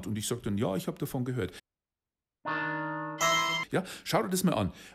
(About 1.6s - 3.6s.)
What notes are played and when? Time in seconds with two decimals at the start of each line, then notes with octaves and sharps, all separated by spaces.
2.45 D#3 D4
3.21 E3 E5 A#5 C6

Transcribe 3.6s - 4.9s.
Ja, schau dir das mal an.